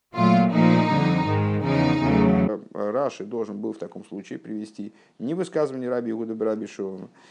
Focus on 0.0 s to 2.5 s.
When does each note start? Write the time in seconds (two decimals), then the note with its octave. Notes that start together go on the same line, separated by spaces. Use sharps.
0.15 A#2 F#3 A3 F4
0.52 A#2 F3 A3 D#4
0.89 F2 D3 G3
1.26 G#2 D#3 G#3
1.63 E2 C#3 F3 D#4
2.01 E2 C#3 F#3 A3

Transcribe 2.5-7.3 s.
Раши должен был в таком случае привести не высказывание Раби Игуда Раби Шолем,